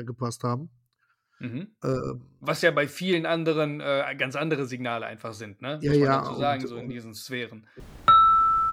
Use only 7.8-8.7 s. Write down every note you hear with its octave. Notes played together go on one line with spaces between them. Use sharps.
E6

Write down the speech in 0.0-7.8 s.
mehr gepasst haben. Mhm. Ähm, was ja bei vielen anderen äh, ganz andere Signale einfach sind, ne? Ja, ja, dazu sagen, und- so in diesen Sphären.